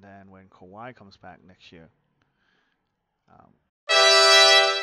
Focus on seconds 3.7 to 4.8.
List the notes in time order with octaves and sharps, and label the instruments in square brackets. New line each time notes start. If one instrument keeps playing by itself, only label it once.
[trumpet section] G4 B4 D5 E5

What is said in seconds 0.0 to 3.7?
then when Kawhi comes back next year, um,